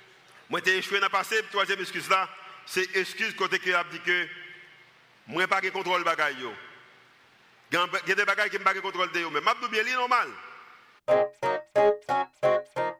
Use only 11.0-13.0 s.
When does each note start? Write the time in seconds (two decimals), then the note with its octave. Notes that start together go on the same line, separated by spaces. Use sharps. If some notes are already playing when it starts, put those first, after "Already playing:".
11.08 A#2 G#3 C4 D#4
11.43 F#3 A#3 D#4
11.76 G#3 C#4 G#4
12.09 F#3 C#4 F#4
12.43 G#3 C4 F#4
12.76 F3 A#3 D#4